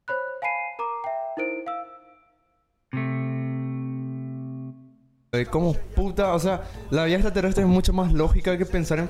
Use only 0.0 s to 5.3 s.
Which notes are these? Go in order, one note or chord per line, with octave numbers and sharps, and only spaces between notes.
C5 C#5 B5 F#6
F5 G#5 A5 B5 C7 D#7
A#4 A#5 D6
E5 G5
D#4 E4 A#4 C5 D7
F5 E6
C3 A3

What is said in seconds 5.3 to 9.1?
De Como puta, o sea, la vida extraterrestre es mucho más lógica que pensar en